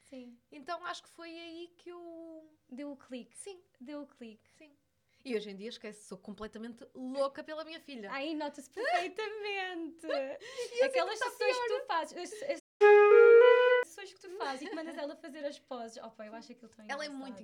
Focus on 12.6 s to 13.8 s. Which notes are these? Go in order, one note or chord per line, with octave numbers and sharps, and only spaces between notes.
G#4
A#4
B4